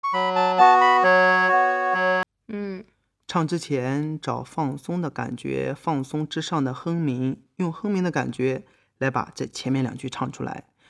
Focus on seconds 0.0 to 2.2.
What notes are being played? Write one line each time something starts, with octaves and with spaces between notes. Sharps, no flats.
C#6
F#3 B5
A5
B3 F#4 A5
B5
F#3 C#5
B3 F#4
F#3